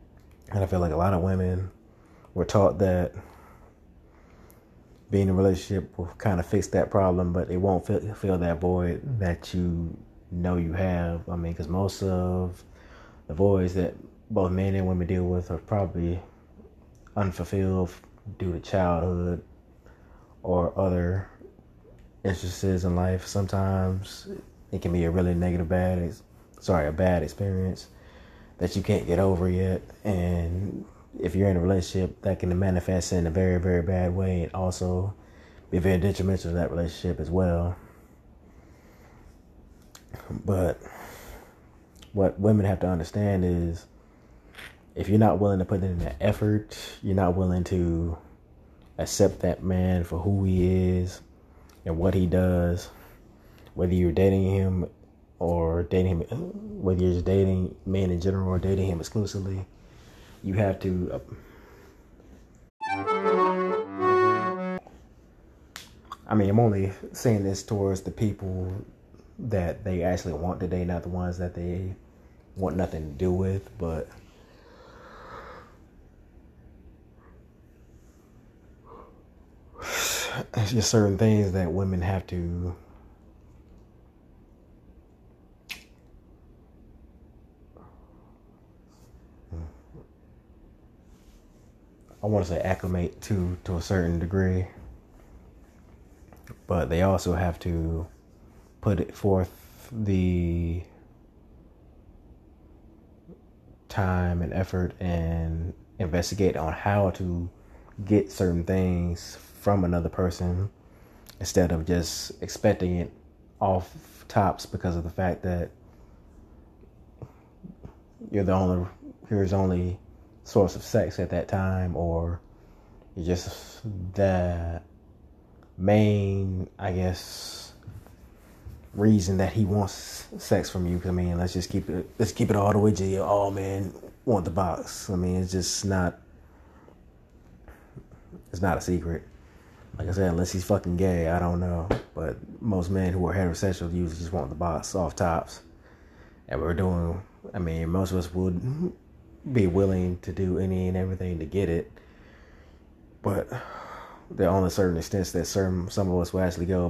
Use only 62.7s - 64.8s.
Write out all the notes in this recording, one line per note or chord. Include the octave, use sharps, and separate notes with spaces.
A5
G2 G5
G2 A4
F#3 A4
F#4
F#3 D#4
F#4
G2
A4
G2
A2 F#4
A2
F#3
F#3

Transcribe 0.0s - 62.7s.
And I feel like a lot of women were taught that being in a relationship will kind of fix that problem, but it won't fill, fill that void that you know you have. I mean, because most of the voids that both men and women deal with are probably unfulfilled due to childhood or other instances in life. Sometimes it can be a really negative, bad, sorry, a bad experience that you can't get over yet. And if you're in a relationship, that can manifest in a very, very bad way and also be very detrimental to that relationship as well. But what women have to understand is if you're not willing to put in the effort, you're not willing to accept that man for who he is and what he does, whether you're dating him or dating him, whether you're just dating men in general or dating him exclusively, you have to. Uh,